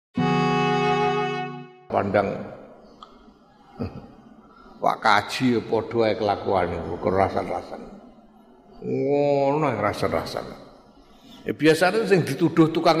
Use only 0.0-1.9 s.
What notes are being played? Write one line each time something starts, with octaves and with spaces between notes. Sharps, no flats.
D3 F3 B3 F#4 G#4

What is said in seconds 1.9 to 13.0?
pandang Pak kaji padha ae kelakuane kok rasan-rasan. Ngono rasan-rasan. Ya biasanya sing dituduh tukang